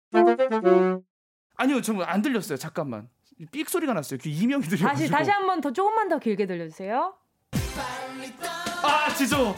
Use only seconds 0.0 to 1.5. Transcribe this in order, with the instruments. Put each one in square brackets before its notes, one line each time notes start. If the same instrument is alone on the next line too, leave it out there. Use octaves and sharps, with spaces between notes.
[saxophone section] A3 [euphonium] F4
[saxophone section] A#3
C4
A3
[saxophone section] F#3 [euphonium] F4